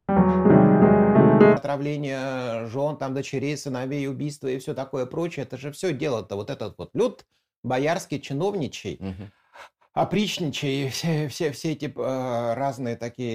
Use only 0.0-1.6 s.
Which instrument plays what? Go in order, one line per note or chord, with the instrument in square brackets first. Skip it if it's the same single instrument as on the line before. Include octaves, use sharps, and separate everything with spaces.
[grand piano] G3
[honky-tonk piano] E2 [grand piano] F#3
[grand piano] G#3
[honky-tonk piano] C3 D#3 F#3 [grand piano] G3
[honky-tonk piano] E2 [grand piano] G#3
[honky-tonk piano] C3 D#3 F#3 [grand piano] A3
[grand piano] G#3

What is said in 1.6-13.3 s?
отравления жен, там, дочерей, сыновей, убийства и все такое прочее, это же все дело-то вот этот вот люд боярский, чиновничий, угу опричничай, все, все, все эти э, разные такие